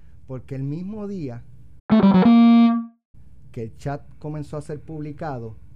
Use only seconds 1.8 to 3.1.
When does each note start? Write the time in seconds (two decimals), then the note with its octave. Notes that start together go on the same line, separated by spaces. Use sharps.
1.92 A3
2.03 G3
2.14 F#3
2.25 A#3